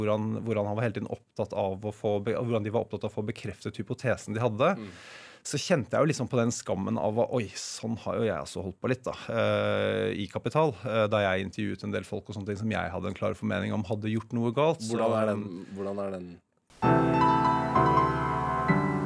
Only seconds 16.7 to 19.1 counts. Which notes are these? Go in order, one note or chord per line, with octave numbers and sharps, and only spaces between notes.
D2 C3 E3 A3 A5
A5
B5
A5
B5
D2 C3 E3 A3 C6
B5
C6
F#2 D3 G3 B6